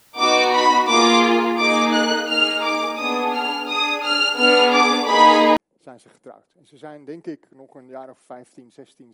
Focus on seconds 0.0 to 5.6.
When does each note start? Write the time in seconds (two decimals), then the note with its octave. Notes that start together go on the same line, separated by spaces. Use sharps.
0.18 B3 D#4 F#4 D6
0.53 B5
0.88 A#3 F4 G#4 D6
1.58 A#3 D#4 G#4 D6
1.94 F#6
2.28 A#3 D#4 G#4 F6
2.63 D6
2.98 B3 D4 G#4 D#6
3.34 F6
3.68 D4 G#4 D#6
4.04 F6
4.38 B3 D4 G#4 F6
4.74 D6
5.08 A#3 D#4 G#4 B5